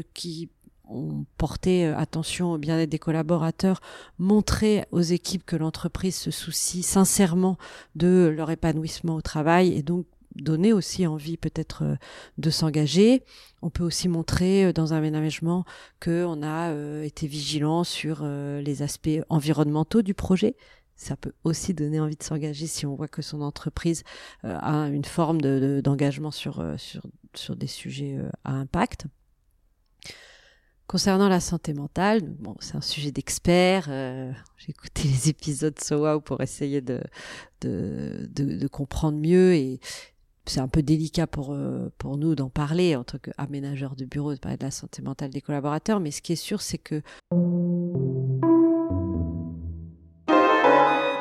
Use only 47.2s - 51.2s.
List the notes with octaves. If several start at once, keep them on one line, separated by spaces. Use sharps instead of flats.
F3
C3
E4
F#2
E2
D#4 F4 G4 C5
A4
D3 C#4 B4 G#5
D#6